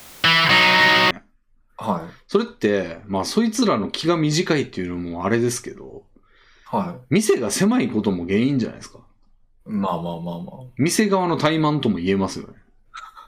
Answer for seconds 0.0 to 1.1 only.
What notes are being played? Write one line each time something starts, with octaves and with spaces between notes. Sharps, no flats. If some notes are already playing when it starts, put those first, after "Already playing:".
E3
F#3 D#4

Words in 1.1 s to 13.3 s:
い。はそれって、まあそいつらの気が短いっていうのもあれですけど、い。は店が狭いことも原因じゃないですか。い。まあまあまあまあ。店側の怠慢とも言えますよね。